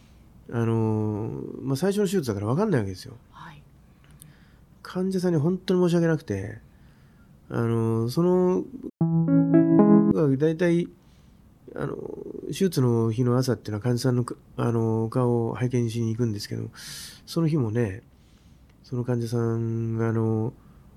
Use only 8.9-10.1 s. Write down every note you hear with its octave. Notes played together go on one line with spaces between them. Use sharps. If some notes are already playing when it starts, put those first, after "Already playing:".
E3
C#4
E4
G#3